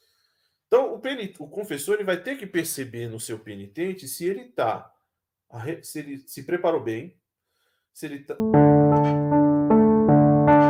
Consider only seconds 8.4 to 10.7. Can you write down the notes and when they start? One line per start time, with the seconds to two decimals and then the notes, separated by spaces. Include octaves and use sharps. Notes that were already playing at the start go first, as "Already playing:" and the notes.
Already playing: A3
8.54 D3
8.92 A4
9.31 D4
9.70 A3
10.08 D3
10.47 D4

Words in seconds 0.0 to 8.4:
Então, o, penit... o confessor vai ter que perceber no seu penitente se ele está, se ele se preparou bem, se ele, tá...